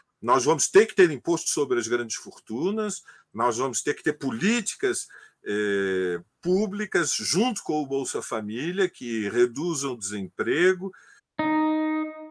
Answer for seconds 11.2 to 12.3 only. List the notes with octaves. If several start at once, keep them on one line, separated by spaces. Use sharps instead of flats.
D#4